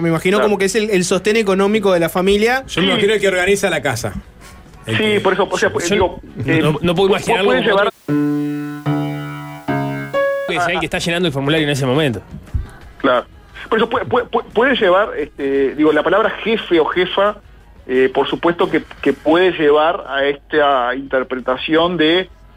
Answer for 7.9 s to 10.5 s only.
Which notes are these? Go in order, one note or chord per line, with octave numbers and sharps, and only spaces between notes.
D3
D2
C#2
C#5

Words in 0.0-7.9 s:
Me imagino claro. como que es el, el sostén económico de la familia. Yo me imagino el que organiza la casa. Sí, por eso, o sea, Yo digo, eh, no, no puedo imaginar algo como otro